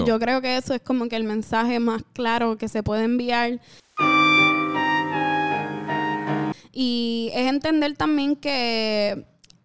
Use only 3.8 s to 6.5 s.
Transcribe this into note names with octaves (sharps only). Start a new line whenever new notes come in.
G2 D#3 G3 C4 D6
G2 D#3 G3 C4
G2 D#3 G3 C4 A#5
G2 D#3 G3 C4 G#5
D#2 D3 G#3 D#4 A#4
D#2 D3 G#3 D#4 A#4 A#5
D#2 D3 G#3 D#4 A#4